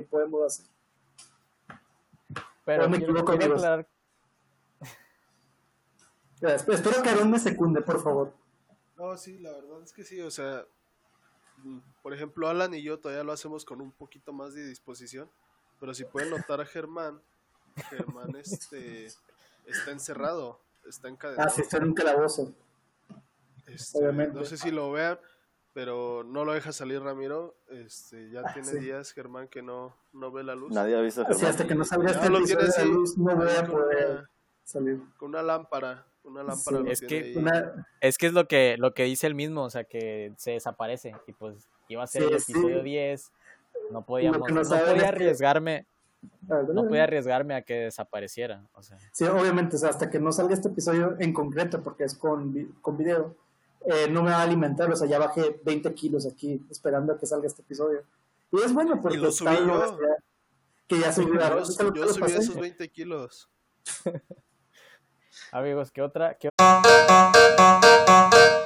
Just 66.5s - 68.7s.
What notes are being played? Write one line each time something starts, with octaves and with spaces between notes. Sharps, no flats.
F#3
A#3 D#4
F#3
A#3 D#4
F#3
A#3 D#4
F#3
A#3 D#4